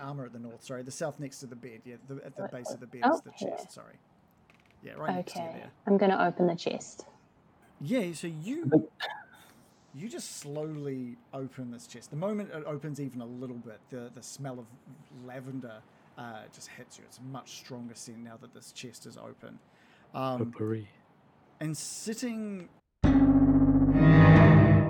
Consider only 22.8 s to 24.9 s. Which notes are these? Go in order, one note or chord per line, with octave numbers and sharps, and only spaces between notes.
G1 C4 C#4
G2 D#3 E3
C2 G#2 D3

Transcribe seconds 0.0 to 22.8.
armor at the north. Sorry, the south next to the bed. Yeah, the, at the base of the bed is the Okay. chest. Sorry. Yeah, right next to you Okay, there. I'm going to open the chest. Yeah, so you you just slowly open this chest. The moment it opens even a little bit, the the smell of lavender uh, just hits you. It's a much stronger scent now that this chest is open. Um, Potpourri. and sitting